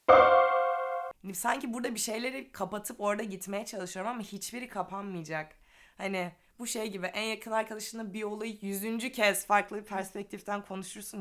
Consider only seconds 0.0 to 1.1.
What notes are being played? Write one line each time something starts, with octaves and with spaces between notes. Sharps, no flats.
C5 F5 F#5 C#6 D6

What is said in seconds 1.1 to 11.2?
sanki burada bir şeyleri kapatıp orada gitmeye çalışıyorum ama hiçbiri kapanmayacak. Hani bu şey gibi en yakın arkadaşınla bir olayı yüzüncü kez farklı bir perspektiften konuşursun